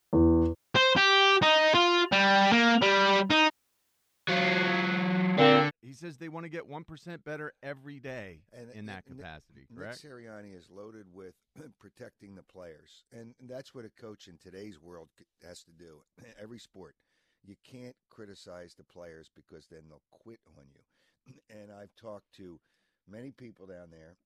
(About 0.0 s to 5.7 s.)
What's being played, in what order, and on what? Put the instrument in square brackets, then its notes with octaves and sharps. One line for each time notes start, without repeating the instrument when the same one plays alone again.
[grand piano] E2
[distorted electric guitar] C5
G4
D#4
F4
G3
A#3
G3
D#4
[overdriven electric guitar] F#3 F4
[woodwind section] A#2 C4 [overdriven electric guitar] D3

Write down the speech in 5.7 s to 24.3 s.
He says they want to get one percent better every day And- in that Nick- capacity. Nick correct? Sirianni is loaded with protecting the players, and that's what a coach in today's world has to do. Every sport, you can't criticize the players because then they'll quit on you. And I've talked to many people down there.